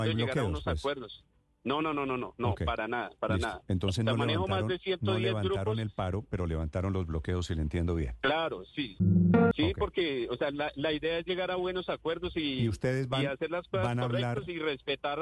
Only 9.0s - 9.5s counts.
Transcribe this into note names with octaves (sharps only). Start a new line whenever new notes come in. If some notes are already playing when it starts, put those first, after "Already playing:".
Already playing: G2 F3
A#3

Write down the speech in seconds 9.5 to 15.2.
sí, Ok. porque, o sea, la, la idea es llegar a buenos acuerdos y, Y ustedes van- y hacer las cosas van a hablar- correctas y respetar